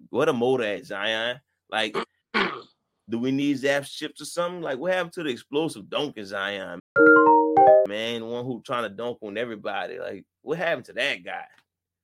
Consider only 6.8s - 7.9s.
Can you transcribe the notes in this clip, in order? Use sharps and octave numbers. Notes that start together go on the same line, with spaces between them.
D#4 A#4 C#5 F6
F6
C6
A#5
G4 C5 G5
D#5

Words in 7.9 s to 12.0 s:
man? The one who trying to dunk on everybody. Like, what happened to that guy?